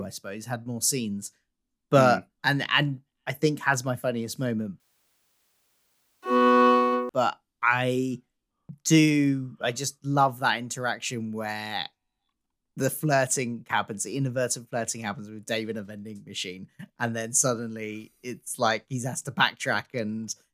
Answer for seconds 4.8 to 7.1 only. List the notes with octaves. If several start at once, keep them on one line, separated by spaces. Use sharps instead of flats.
B3 F#4